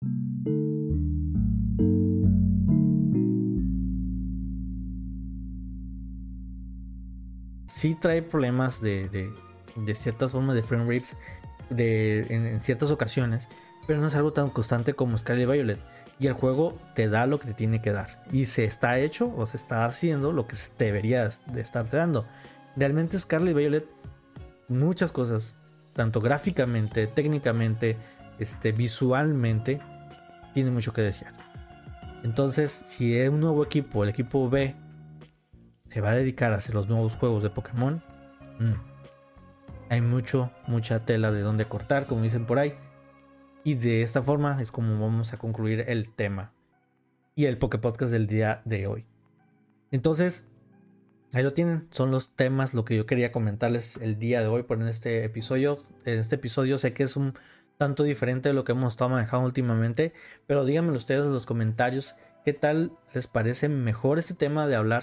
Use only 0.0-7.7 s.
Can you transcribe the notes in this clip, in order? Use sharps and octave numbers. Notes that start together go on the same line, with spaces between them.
C3 G3 A#3
D3 A3 D#4 A4
D#2 D#3 G3 D4
A#1 A2 F#3 A3
G2 F#3 A#3 D#4 A4
G1 F#2 F#3 A3
D3 F#3 A3 D#4
A#2 G3 C4 D#4 F#4
A1 A2 F#3 C4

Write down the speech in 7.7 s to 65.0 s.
Sí trae problemas de, de, ciertas formas de frame rates de, en, ciertas ocasiones, pero no es algo tan constante como Scarlet Violet. Y el juego te da lo que te tiene que dar. Y se está hecho o se está haciendo lo que debería de estarte dando. Realmente Scarlet Violet muchas cosas tanto gráficamente, técnicamente, este, visualmente, tiene mucho que desear. Entonces, si es un nuevo equipo, el equipo B, se va a dedicar a hacer los nuevos juegos de Pokémon, mm, hay mucho, mucha tela de donde cortar, como dicen por ahí. Y de esta forma es como vamos a concluir el tema y el Poké Podcast del día de hoy. Entonces, Ahí lo tienen, son los temas, lo que yo quería comentarles el día de hoy por en este episodio. En este episodio sé que es un tanto diferente de lo que hemos estado manejando últimamente, pero díganme ustedes en los comentarios qué tal les parece mejor este tema de hablar